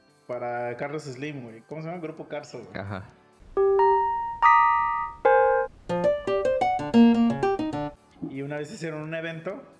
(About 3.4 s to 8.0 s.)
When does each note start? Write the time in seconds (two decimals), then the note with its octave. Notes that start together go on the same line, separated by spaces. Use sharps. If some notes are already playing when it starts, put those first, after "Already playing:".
3.57 G4
3.79 A#5
4.42 A#5 D6 D#6 B6
5.25 A#4 C5 G#5
5.89 F3
6.04 D5
6.27 G4
6.45 C5
6.61 F#5
6.79 D3
6.94 A#3
7.14 A#3
7.30 C#3
7.43 G4
7.59 D#4
7.73 D3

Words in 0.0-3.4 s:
Para Carlos Slim, güey. ¿Cómo se llama? Grupo Carso, güey. Ajá.